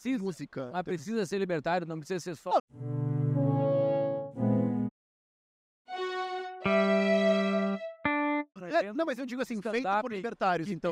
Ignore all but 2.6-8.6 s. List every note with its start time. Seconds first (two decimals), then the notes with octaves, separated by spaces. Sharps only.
2.72 B2 D3
3.36 A2 E3 C#4
4.36 A#2 E3 G#3 B3 C4
5.90 F#4 F#5
6.66 G3 E5
8.05 D4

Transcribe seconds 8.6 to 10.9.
Não, é- não, mas eu digo assim, feito por libertários, que então.